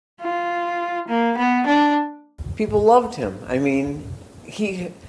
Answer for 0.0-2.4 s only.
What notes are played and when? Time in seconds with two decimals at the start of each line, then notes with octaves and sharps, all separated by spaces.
0.21 F4
1.08 A#3
1.37 B3
1.67 D4